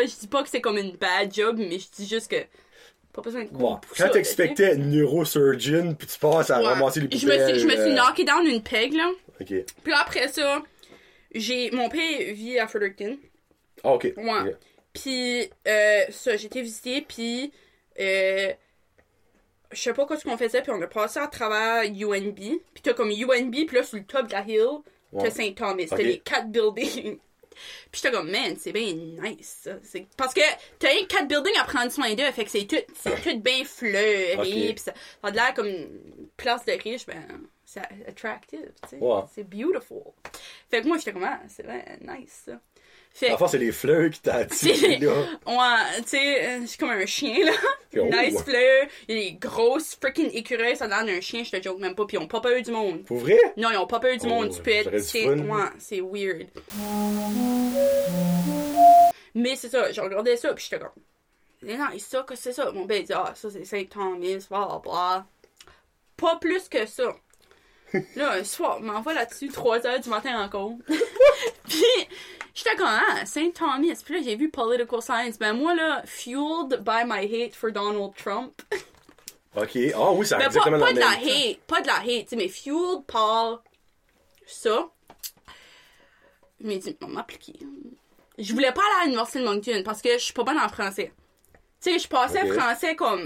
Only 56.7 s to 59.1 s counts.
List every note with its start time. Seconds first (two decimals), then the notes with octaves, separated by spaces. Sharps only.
56.73 G#3
57.33 B3
57.73 C#5
58.05 F3
58.45 D4
58.75 F5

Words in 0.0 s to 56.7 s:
Je dis pas que c'est comme une bad job, mais je dis juste que pas besoin de Bon, cours pour quand t'expectais neurosurgeon, puis tu passes à ramasser les Ouais. Je me poubelles. suis, je me suis euh, knocké down une peg, là. Ok. Puis là, après ça, j'ai, mon père vit à Fredericton. Ah, ok. Ouais. Puis, euh, ça, été visiter, puis, euh, je sais pas quoi ce qu'on faisait, puis on a passé à travers UNB. Puis t'as comme UNB, puis là, sur le top de la hill, t'as Ouais. Saint Thomas. T'as Ok. les quatre buildings. Puis j'étais comme, man, c'est bien nice, ça. C'est- Parce que t'as les quatre buildings à prendre soin d'eux, fait que c'est tout, c'est tout bien fleuré, Ok. pis ça, ça a l'air comme une place de riche, ben, c'est attractive, tu sais. Ouais. C'est beautiful. Fait que moi, j'étais comme, ah, c'est vrai, nice, ça. Fait Enfin, c'est les fleurs qui t'attirent, c'est- là. Ouais, tu sais, euh, je suis comme un chien, là. Oh. nice fleur. Il y a des grosses freaking écureuils, ça l'air d'un chien, je te joke même pas, pis ils ont pas peur du monde. Pour vrai? Non, ils ont pas peur du Oh, monde, tu peux être, c'est, ouais, c'est weird.